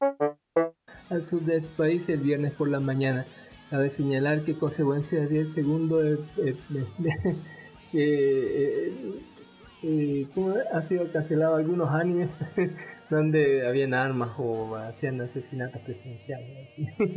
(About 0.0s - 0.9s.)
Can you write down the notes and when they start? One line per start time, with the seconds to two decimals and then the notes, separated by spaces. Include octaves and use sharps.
0.02 C#4
0.20 D3
0.56 E3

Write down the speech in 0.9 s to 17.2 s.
al sur de ese país, el viernes por la mañana. Cabe señalar que consecuencias del segundo eh, eh, eh, eh, ha sido cancelado algunos animes donde habían armas o hacían asesinatos presidenciales.